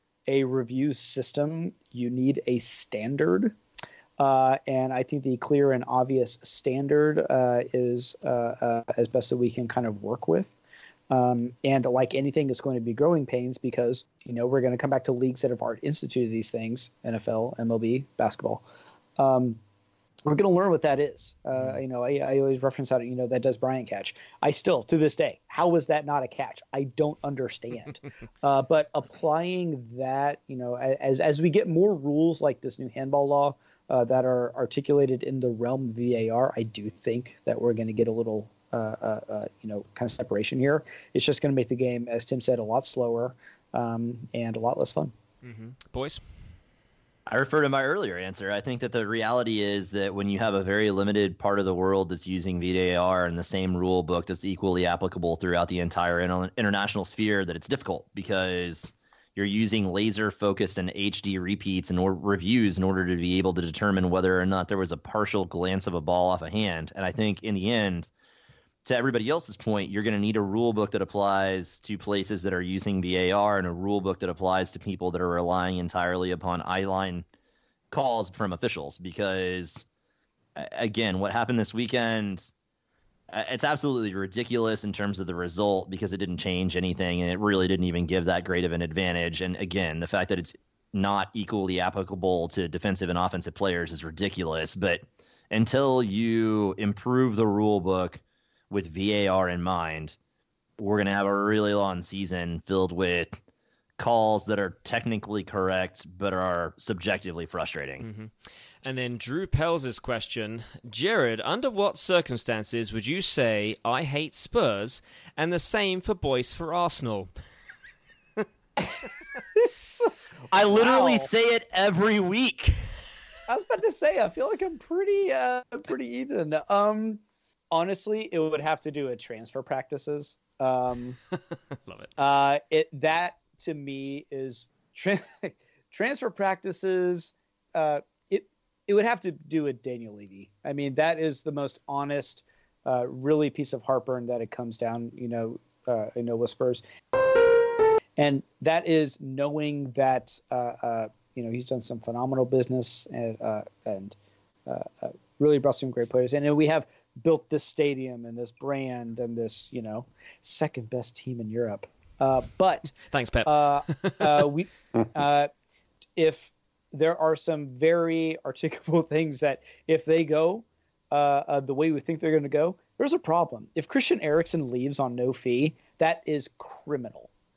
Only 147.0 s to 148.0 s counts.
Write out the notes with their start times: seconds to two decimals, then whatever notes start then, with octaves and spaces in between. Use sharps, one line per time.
147.13 C5
147.35 A#4
147.79 A4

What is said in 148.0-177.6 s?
and that is knowing that uh, uh, you know he's done some phenomenal business and uh, and uh, uh, really brought some great players, and we have built this stadium and this brand and this you know second best team in Europe. Uh, but thanks, Pep. Uh, uh, we uh, if there are some very articulable things that if they go uh, uh, the way we think they're going to go, there's a problem. If Christian Eriksen leaves on no fee, that is criminal.